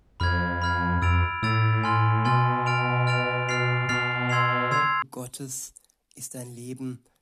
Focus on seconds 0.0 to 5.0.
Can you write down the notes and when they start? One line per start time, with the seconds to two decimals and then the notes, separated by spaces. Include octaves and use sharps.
0.20 F2 B5 F6 G#6
0.62 B5 F6 G#6
1.02 F2 E6 A6 D7 F7
1.42 A2 E6 A6 D7 F7
1.84 G#5 C6 F6 A6
2.25 B2 G#5 C6 F6 A6
2.66 F6 A6 D7 F7
3.07 F6 A6 D7 F7
3.49 F6 A6 C7 F7
3.89 B2 F6 A6 C7 F7
4.29 C6 E6 G#6 C7 F7
4.71 D3 C6 E6 G#6 C7 F7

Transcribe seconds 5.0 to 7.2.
Gottes ist ein Leben,